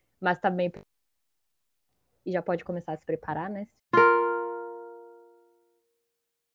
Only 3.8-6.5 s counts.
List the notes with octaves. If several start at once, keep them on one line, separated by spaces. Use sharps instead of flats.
F4 A#4